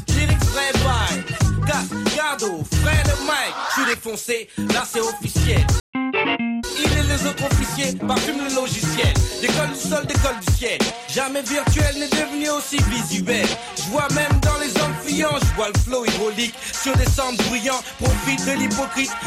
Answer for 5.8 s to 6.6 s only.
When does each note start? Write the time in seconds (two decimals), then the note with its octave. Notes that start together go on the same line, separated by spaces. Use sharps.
5.95 C4
6.14 G4 A4 B4 D5 A5
6.25 C#4 E4 A#4 B4 E5 F5
6.39 A#3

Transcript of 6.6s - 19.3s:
Il et les autres officiers parfument le logiciel. Décolle du sol, décolle du ciel. Jamais virtuel n'est devenu aussi visuel. Je vois même dans les amphillants, je vois le flow hydraulique sur des centres bruyants. Profite de l'hypocrite